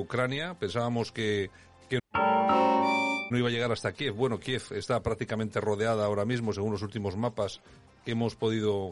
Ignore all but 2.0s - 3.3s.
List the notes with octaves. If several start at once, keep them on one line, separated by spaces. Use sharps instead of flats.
A2 G3 A4 A#4 C#5
C#4 F#4 C5 A#5 E6
D6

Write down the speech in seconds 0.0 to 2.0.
Ucrania. Pensábamos que que